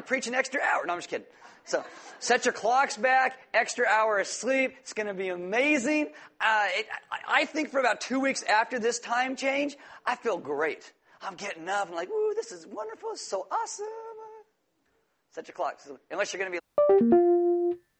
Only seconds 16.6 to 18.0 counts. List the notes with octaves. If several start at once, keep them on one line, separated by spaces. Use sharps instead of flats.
D5
G4
A#3
F4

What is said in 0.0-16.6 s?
to preach an extra hour. No, I'm just kidding. So, set your clocks back, extra hour of sleep. It's going to be amazing. Uh, it, I think for about two weeks after this time change, I feel great. I'm getting up. I'm like, woo, this is wonderful. It's so awesome. Set your clocks. Unless you're going to be